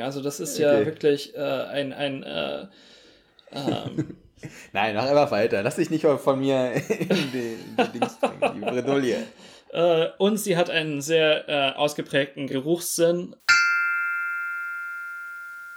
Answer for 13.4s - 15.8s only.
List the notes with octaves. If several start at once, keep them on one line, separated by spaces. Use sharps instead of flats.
F6 G6 A6 C7 D7 E7